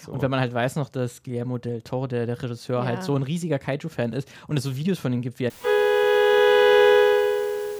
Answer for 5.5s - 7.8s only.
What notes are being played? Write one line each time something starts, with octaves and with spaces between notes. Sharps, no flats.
G#4 B4